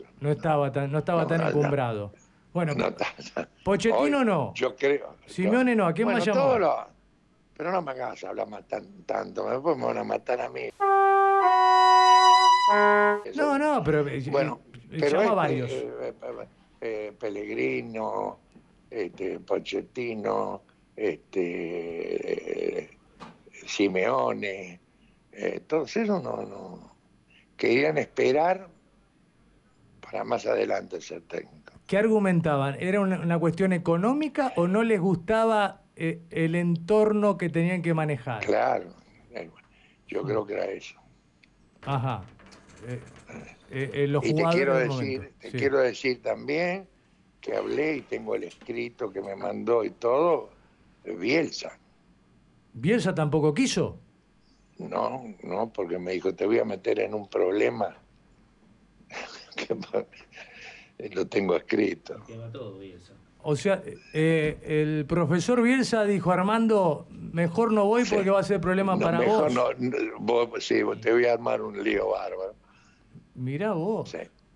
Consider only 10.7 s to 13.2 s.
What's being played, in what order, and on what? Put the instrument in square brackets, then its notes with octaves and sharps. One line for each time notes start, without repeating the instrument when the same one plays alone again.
[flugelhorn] G4
[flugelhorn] F#4 [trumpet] B5
[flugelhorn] G#3